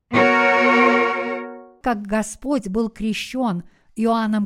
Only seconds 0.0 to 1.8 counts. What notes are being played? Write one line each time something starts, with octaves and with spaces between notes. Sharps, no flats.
B3 F#4 A#4 C#5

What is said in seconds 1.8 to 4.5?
как Господь был крещен Иоанном